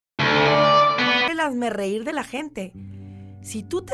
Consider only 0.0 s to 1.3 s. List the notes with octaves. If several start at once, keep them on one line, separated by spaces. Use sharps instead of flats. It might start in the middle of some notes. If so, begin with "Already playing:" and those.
D2
D5
B3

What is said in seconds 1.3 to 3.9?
el hazme reír de la gente. Si tú te